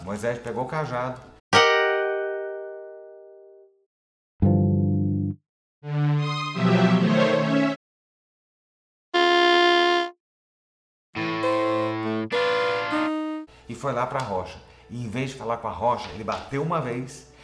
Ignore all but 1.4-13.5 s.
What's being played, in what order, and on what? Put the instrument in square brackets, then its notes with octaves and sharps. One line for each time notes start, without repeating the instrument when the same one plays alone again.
[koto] G4 A#4 D#5 F#5
[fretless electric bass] G2 D3 E3 F3
[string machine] D3
C6 D#6
B2 F3 F#3 G4 E5
D#3 A3 C5 C#5
C#4 E5
[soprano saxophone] F4
[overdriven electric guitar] A2 [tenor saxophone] E3
[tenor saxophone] C5
A3
[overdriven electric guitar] D4 F4 [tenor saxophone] B4
[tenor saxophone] D#4